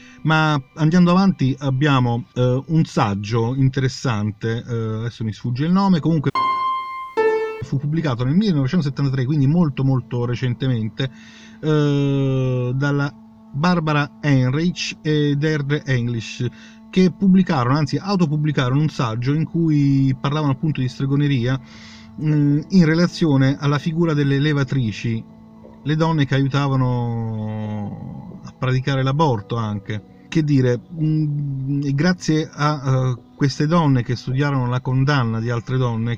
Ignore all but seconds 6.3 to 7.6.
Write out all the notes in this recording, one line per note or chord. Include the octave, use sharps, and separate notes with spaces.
C6
A4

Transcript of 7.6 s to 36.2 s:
fu pubblicato nel 1973, quindi molto molto recentemente, eh, dalla Barbara Heinrich e Deirdre English, che pubblicarono, anzi autopubblicarono un saggio in cui parlavano appunto di stregoneria Mm, in relazione alla figura delle levatrici, le donne che aiutavano a praticare l'aborto anche. Che dire, mm, grazie a uh, queste donne che studiarono la condanna di altre donne,